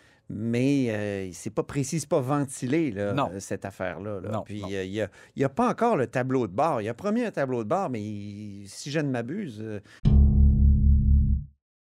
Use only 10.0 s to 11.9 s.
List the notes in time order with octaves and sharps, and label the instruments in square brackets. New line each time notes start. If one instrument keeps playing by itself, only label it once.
[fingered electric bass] D1 C#2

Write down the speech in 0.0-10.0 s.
mais euh, c'est pas précis, c'est pas ventilé, là, Non. euh, cette affaire-là. là. Puis euh, il n'y a, y a pas encore le tableau de bord. Il a promis un tableau de bord, mais il- si je ne m'abuse, euh,